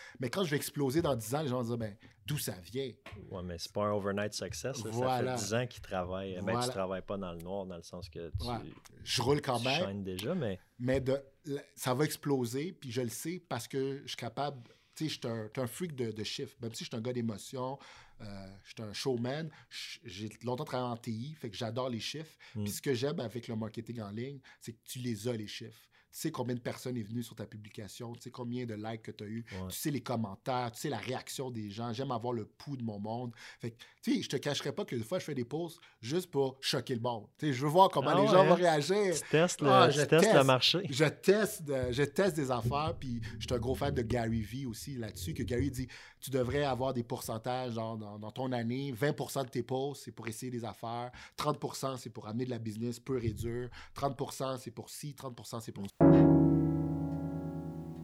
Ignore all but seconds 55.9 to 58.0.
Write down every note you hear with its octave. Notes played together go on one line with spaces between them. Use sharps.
E2 D#3 F#3 C#4 E4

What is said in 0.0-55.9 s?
Mais quand je vais exploser dans 10 ans, les gens vont dire, ben, d'où ça vient? Ouais, mais c'est pas un overnight success. là. Voilà. Ça fait 10 ans qu'ils travaillent. Ben, Voilà. tu travailles pas dans le noir, dans le sens que tu, Ouais. Je roule quand tu même. déjà, mais mais de, ça va exploser, puis je le sais parce que je suis capable. Tu sais, je suis un, je suis un freak de, de chiffres. Même si je suis un gars d'émotion, euh, je suis un showman, j'ai longtemps travaillé en TI, fait que j'adore les chiffres. Mm. Puis ce que j'aime avec le marketing en ligne, c'est que tu les as, les chiffres. Tu sais combien de personnes est venues sur ta publication, tu sais combien de likes que tu as eu, Ouais. tu sais les commentaires, tu sais la réaction des gens. J'aime avoir le pouls de mon monde. Fait que, tu sais, je te cacherai pas que des fois, je fais des posts juste pour choquer le monde. Tu sais, je veux voir comment Ah les ouais, gens vont hein? réagir. tu testes le, Ah, tu je testes le teste. marché. Je teste, je teste des affaires, puis je suis un gros fan de Gary Vee aussi là-dessus, que Gary dit tu devrais avoir des pourcentages dans, dans ton année, 20% de tes posts, c'est pour essayer des affaires, 30% c'est pour amener de la business pure et dure, 30% c'est pour ci, 30% c'est pour Ok.